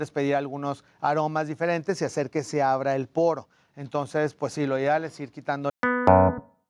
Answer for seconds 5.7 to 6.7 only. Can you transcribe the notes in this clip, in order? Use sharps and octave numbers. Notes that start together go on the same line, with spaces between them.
B3
F#2